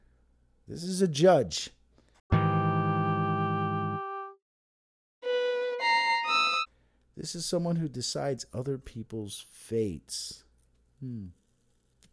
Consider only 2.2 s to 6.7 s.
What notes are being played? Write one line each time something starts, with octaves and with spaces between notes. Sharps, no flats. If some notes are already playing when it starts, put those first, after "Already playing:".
G#2 D#3 E3 G4
B4
A#5 C7
D#6 E6